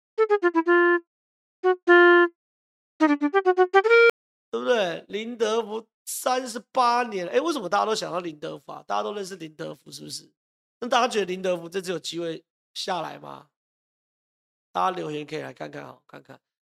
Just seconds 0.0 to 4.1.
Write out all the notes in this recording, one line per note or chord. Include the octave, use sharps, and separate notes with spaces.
A4
G#4
F4
E4
F4
F#4
F4
D#4
D4
D4
G4
F#4
F#4
G4
A4
A#4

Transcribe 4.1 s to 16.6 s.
对不对？林德福。三十八年，哎，为什么大家都想到林德福啊？大家都认识林德福，是不是？那大家觉得林德福这次有机会下来吗？大家留言可以来看看啊，看看。